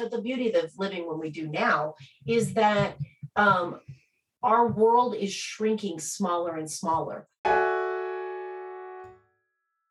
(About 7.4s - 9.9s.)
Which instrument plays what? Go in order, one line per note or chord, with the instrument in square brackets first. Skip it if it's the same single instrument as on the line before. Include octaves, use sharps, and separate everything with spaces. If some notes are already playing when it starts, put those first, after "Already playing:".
[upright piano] F#4 A4 D5 E5 G#5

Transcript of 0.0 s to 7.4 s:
when- but the beauty of living when we do now is that um, our world is shrinking smaller and smaller.